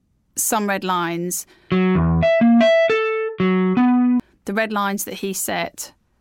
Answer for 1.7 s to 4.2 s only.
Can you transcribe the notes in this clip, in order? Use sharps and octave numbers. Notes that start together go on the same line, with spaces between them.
F#3
E2
E5
A#3
E5
A4
F#3
B3